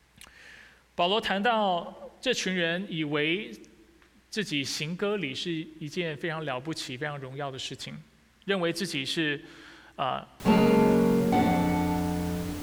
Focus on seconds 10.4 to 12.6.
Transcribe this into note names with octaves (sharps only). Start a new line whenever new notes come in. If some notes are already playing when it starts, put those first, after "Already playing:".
C#3 F#3 G#3 A#3 A5
F2 D4 F#5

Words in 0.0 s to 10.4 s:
保罗谈到这群人以为自己行歌礼是一件非常了不起、非常荣耀的事情，认为自己是啊